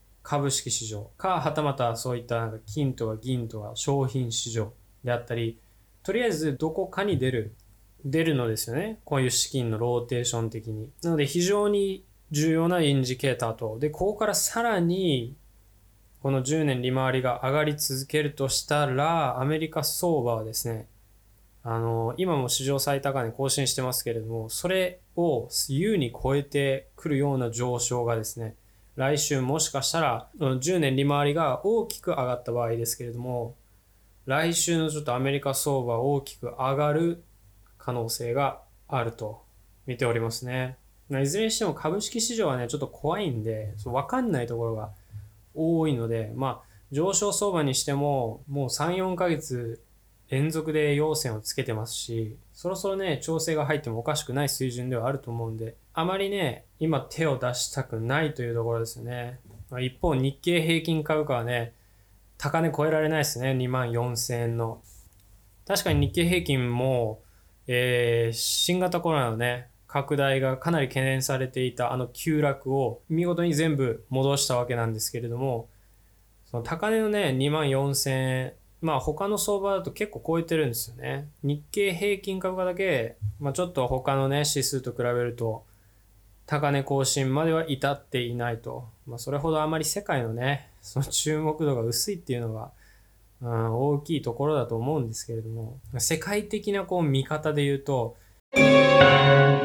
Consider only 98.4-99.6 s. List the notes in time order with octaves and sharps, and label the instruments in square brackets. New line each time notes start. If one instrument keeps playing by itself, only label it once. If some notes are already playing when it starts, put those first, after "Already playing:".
[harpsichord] D2 C3 D6 [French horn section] C4 [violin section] C#5
[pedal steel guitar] C#3 F#5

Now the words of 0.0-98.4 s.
株式市場か、はたまたそういったなんか金とか銀とか商品市場であったり、とりあえずどこかに出る、出るのですよね。こういう資金のローテーション的に。なので非常に重要なインジケーターと。で、ここからさらに、この10年利回りが上がり続けるとしたら、アメリカ相場はですね、あの、今も史上最高値更新してますけれども、それを優に超えてくるような上昇がですね、来週もしかしたら、10年利回りが大きく上がった場合ですけれども、来週のちょっとアメリカ相場大きく上がる可能性があると見ておりますね。いずれにしても株式市場はね、ちょっと怖いんで、わかんないところが 多いので、まあ、上昇相場にしても、もう3、4ヶ月 連続で陽線をつけてますし、そろそろね、調整が入ってもおかしくない水準ではあると思うんで、あまりね、今手を出したくないというところですよね。一方、日経平均株価はね、高値超えられないですね。2万4000円の。確かに日経平均も、えー、新型コロナのね、拡大がかなり懸念されていたあの急落を見事に全部戻したわけなんですけれども、その高値のね、2万4000円、まあ他の相場だと結構超えてるんですよね。日経平均株価だけ、まあちょっと他のね、指数と比べると、高値更新までは至っていないと。まあそれほどあまり世界のね、その注目度が薄いっていうのが、うん、大きいところだと思うんですけれども、世界的なこう見方で言うと、